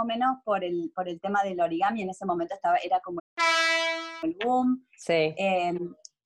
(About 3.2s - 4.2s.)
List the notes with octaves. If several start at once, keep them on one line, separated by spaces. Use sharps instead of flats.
E4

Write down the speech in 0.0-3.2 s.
o menos por el, por el tema del origami, en ese momento estaba, era como